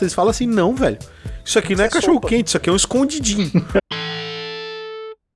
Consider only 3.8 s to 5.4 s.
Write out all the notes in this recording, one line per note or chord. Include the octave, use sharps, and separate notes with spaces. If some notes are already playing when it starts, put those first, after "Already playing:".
A4 C6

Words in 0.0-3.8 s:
Eles falam assim, não, velho. Isso aqui não é é cachorro sopa." quente, isso aqui é um escondidinho.